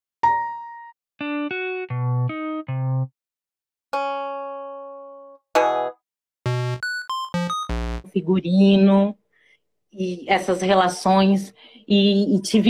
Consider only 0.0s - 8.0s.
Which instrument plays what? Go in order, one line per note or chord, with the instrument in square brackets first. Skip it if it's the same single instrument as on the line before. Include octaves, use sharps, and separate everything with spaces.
[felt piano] A#5
[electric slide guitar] D4
F#4
B2
D#4
C3
[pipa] C#4
B2 E3 B3 G#4
[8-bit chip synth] B2
F#6
C6
F3
D#6
A#1